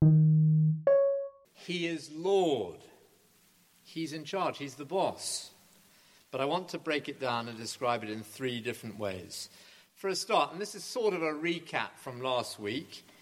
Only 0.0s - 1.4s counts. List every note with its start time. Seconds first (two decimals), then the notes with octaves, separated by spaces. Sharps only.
0.02 D#3
0.87 C#5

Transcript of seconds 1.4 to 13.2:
He is Lord. He's in charge, He's the boss. But I want to break it down and describe it in three different ways. For a start, and this is sort of a recap from last week,